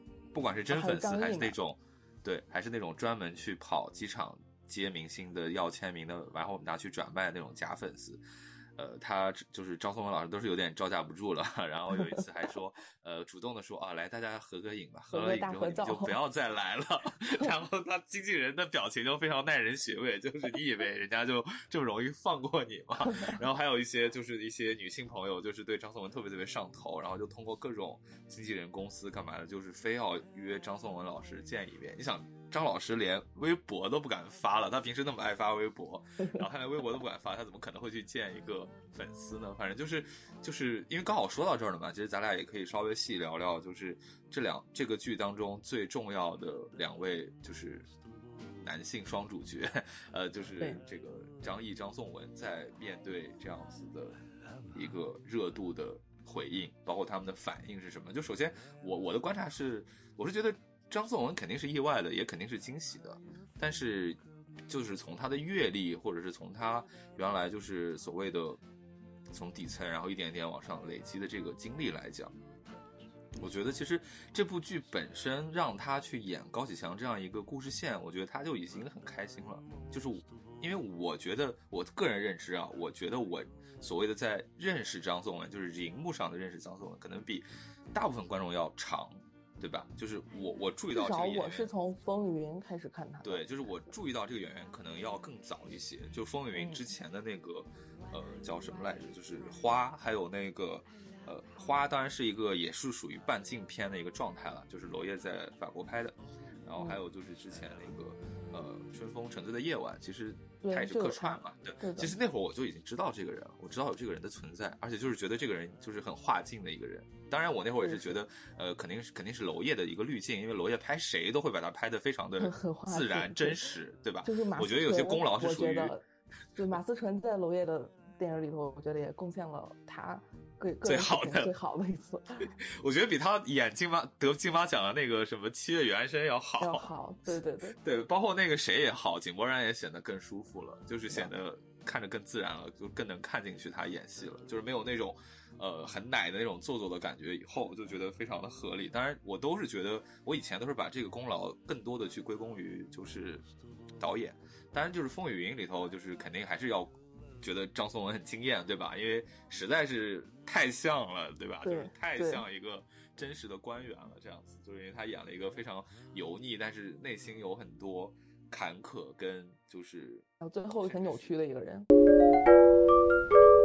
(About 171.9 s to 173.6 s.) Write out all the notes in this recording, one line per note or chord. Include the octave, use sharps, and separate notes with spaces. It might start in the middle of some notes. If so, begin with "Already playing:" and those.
Already playing: D4 F4 G#4 C#5
D5
F5
F#5
F4 B4 D5 G#5
D6
F6
G#4 B4 D5 D6
D6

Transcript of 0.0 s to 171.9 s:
不管是真粉丝还是那种，对，还是那种专门去跑机场接明星的要签名的，然后拿去转卖那种假粉丝。呃，他就是张颂文老师，都是有点招架不住了。然后有一次还说， 呃，主动的说啊，来大家合个影吧，合了影之后你就不要再来了。然后他经纪人的表情就非常耐人寻味，就是你以为人家就这么容易放过你吗？然后还有一些就是一些女性朋友，就是对张颂文特别特别上头，然后就通过各种经纪人公司干嘛的，就是非要约张颂文老师见一面。你想。张老师连微博都不敢发了，他平时那么爱发微博，然后他连微博都不敢发，他怎么可能会去见一个粉丝呢？反正就是，就是因为刚好说到这儿了嘛，其实咱俩也可以稍微细聊聊，就是这两这个剧当中最重要的两位就是男性双主角，呃，就是这个张译、张颂文在面对这样子的一个热度的回应，包括他们的反应是什么？就首先，我我的观察是，我是觉得。张颂文肯定是意外的，也肯定是惊喜的，但是，就是从他的阅历，或者是从他原来就是所谓的从底层，然后一点一点往上累积的这个经历来讲，我觉得其实这部剧本身让他去演高启强这样一个故事线，我觉得他就已经很开心了。就是因为我觉得我个人认知啊，我觉得我所谓的在认识张颂文，就是荧幕上的认识张颂文，可能比大部分观众要长。对吧？就是我，我注意到这个演员，我是从《风雨云》开始看他。对，就是我注意到这个演员可能要更早一些，就《风雨云》之前的那个，呃，叫什么来着？就是花，还有那个，呃，花当然是一个也是属于半镜片的一个状态了，就是娄烨在法国拍的。然后还有就是之前那个，呃，春风沉醉的夜晚，其实他也是客串嘛。对，其实那会儿我就已经知道这个人，我知道有这个人的存在，而且就是觉得这个人就是很画境的一个人。当然，我那会儿也是觉得，呃，肯定是肯定是娄烨的一个滤镜，因为娄烨拍谁都会把他拍的非常的自然真实，对吧？就是马我觉得有些功劳是属于，就马思纯在娄烨的。电影里头，我觉得也贡献了他个最好的最好的一次。我觉得比他演金马得金马奖的那个什么七月与安生要好。要好，对对对 对，包括那个谁也好，井柏然也显得更舒服了，就是显得看着更自然了，就更能看进去他演戏了，就是没有那种呃很奶的那种做作的感觉。以后就觉得非常的合理。当然，我都是觉得我以前都是把这个功劳更多的去归功于就是导演。当然，就是《风雨云》里头，就是肯定还是要。觉得张颂文很惊艳，对吧？因为实在是太像了，对吧？就是太像一个真实的官员了，这样子。就是因为他演了一个非常油腻，但是内心有很多坎坷，跟就是最后很扭曲的一个人。